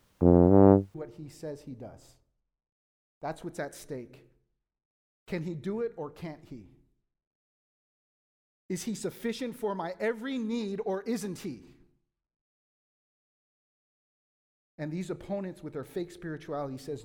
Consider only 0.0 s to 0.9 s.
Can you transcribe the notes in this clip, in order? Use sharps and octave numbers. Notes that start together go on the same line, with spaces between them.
F2
G2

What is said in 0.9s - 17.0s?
what he says he does? That's what's at stake. Can he do it or can't he? Is he sufficient for my every need or isn't he? And these opponents with their fake spirituality says